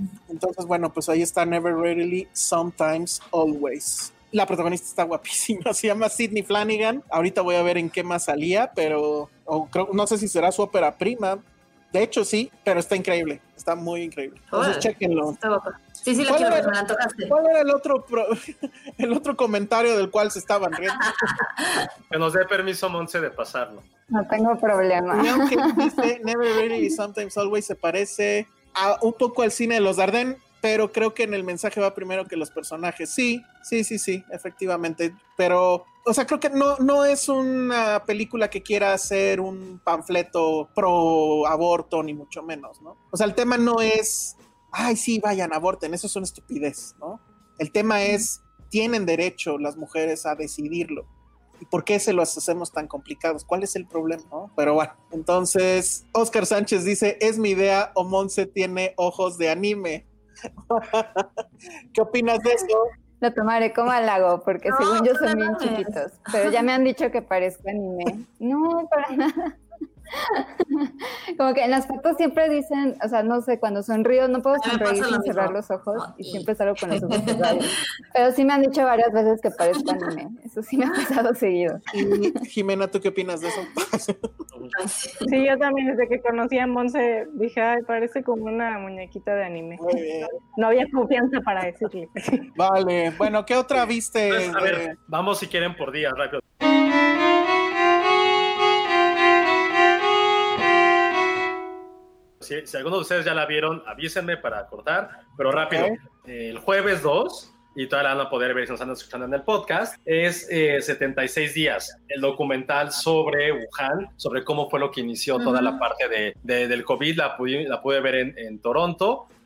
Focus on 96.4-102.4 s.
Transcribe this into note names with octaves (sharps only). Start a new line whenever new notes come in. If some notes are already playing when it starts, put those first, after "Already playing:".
C#4 D#4
D4 E4
D#4 F4
E4 F#4
F4 G4
F#4 G#4
F#4 G#4
F4 G4
F4 G4
E4 F#4
F4 G4
F#4 G#4
F4 G4
E4 F#4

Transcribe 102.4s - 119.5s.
Si, si alguno de ustedes ya la vieron, avísenme para cortar, pero rápido. El jueves 2, y todavía la van a poder ver si nos están escuchando en el podcast, es eh, 76 días, el documental sobre Wuhan, sobre cómo fue lo que inició toda la parte de, de- del COVID, la pude, la pude ver en, en Toronto.